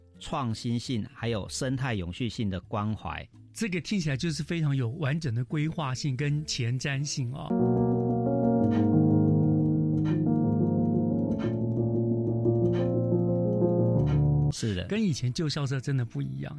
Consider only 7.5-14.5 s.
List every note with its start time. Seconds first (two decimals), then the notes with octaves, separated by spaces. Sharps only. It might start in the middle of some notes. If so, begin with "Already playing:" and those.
Already playing: F#3 A#3
7.59 B2
7.76 A#3
7.92 A#3
8.09 A#3
8.26 C#4
8.43 A#3
8.60 G#2
8.76 G#2
8.93 D#3
9.10 G#2
9.27 D#3
9.43 G#2
9.60 G#2
9.77 D#3
9.93 G#2
10.10 F3
10.26 A#3
10.44 G#2
10.60 F3
10.77 A#3
10.94 F3
11.10 C#4
11.27 A3
11.43 A#2
11.61 A#2
11.77 A#2
11.94 A#2
12.11 A3
12.27 A#2
12.45 A#2
12.62 F3
12.78 C4
12.94 A#2
13.12 F3
13.27 C4
13.45 G#3
13.61 F3
13.78 A#2
13.95 D2
14.12 D3